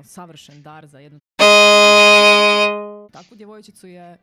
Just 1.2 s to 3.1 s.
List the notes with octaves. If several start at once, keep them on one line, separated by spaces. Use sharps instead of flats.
G#3 D#5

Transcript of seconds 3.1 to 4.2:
takvu djevojčicu je